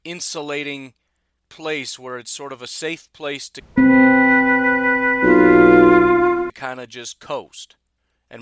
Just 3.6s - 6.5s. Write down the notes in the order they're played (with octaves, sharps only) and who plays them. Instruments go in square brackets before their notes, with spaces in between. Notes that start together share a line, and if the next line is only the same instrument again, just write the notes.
[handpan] C4 [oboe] B4
[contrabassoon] B1 [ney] F4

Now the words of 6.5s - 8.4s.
kind of just coast. And